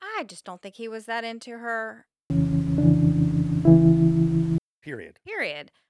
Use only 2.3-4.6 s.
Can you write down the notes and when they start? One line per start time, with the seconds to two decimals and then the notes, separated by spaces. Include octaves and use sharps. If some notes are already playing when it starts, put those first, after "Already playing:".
Already playing: F2 C#3 E3 C#4
2.78 F2 C#3 E3 D4
3.65 C#2 C#3 E3 E4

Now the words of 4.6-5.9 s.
Period. period.